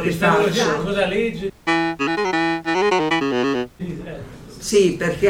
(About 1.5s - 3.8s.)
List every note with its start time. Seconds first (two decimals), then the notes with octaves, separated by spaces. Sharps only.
1.67 E3
2.00 C#3
2.07 E3
2.17 G#3
2.25 F#3
2.32 E3
2.66 E3
2.75 F#3
2.82 G#3
2.91 F#3
2.99 D#3
3.11 E3
3.21 C#3
3.31 B2
3.43 C#3
3.54 B2